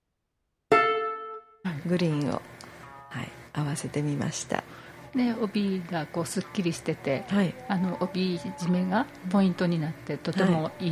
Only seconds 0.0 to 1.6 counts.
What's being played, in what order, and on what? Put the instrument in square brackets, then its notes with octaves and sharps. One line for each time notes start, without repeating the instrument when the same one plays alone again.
[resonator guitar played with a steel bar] A4 F5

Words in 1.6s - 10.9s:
グリーンを、はい、合わせてみましたで帯がこうすっきりしてて、はい、あの帯締めがポイントになってとてもい。